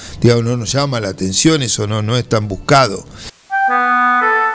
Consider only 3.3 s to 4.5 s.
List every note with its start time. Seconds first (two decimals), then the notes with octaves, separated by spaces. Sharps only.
3.52 G5
3.69 B3
4.21 A4